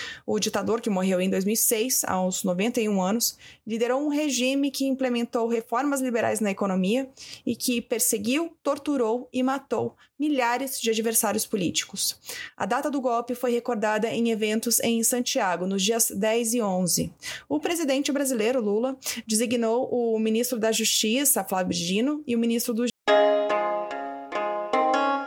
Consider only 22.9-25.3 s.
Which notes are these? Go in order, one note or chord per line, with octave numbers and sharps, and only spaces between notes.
C#3 G#3 G#4
F3 G#3
C#3
F3 G#3
D#3 C4
C#4